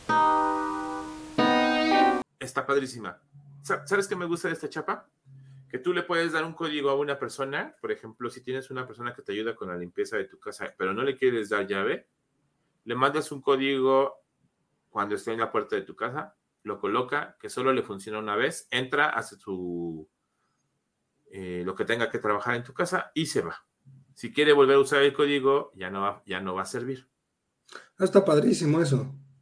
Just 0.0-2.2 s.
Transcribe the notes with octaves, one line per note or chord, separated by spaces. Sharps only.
D#4 G4 B4
B3 C4 D#4
C4 D4 F#4 G4